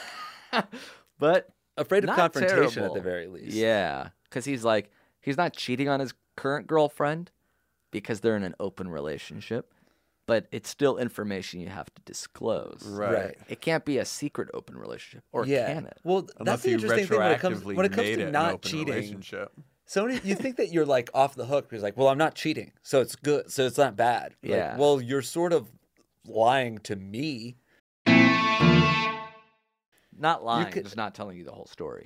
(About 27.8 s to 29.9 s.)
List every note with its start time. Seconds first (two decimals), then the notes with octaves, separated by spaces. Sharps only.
28.07 A#2 F3 A3 C4 E4
28.60 E2 D3 F3 A#3